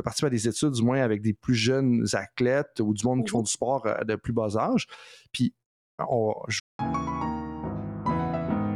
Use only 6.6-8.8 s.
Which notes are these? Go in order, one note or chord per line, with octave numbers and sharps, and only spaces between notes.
D#2 C#3 E3 G#5
C#6
B5
D#2 D#3 A#3 A#5
G#1 G#2 E3
F#1 E2 C#3 E3 B5
F#5
E5
G#2 D#3 G#3 B3